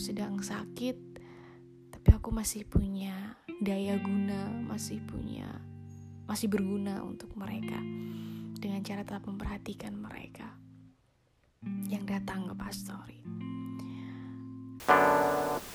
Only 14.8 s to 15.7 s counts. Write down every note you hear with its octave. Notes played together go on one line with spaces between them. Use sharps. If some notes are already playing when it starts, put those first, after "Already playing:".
F#2 D3 B3 D4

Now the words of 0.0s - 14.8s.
sedang sakit, tapi aku masih punya daya guna, masih punya masih berguna untuk mereka dengan cara tetap memperhatikan mereka yang datang ke pastori.